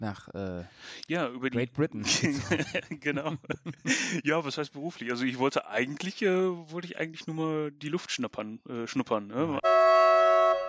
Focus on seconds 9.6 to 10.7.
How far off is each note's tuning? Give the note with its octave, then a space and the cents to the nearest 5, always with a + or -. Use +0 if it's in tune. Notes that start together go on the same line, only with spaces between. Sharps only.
F#4 -5 C#5 +0 E5 -15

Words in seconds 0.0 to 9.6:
nach, äh, ja, über Great Britain. genau. ja, was heißt beruflich? Also ich wollte eigentlich, äh, wollte ich eigentlich nur mal die Luft schnuppern, äh, schnuppern, ne? Nice.